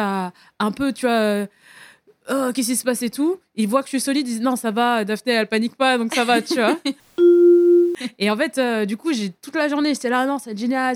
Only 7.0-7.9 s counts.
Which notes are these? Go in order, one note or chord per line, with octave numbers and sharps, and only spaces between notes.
F4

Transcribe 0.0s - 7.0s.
à un peu, tu vois, euh, oh, qu'est-ce qui se passe et tout, ils voient que je suis solide, ils disent, non, ça va, Daphné, elle panique pas, donc ça va, tu vois.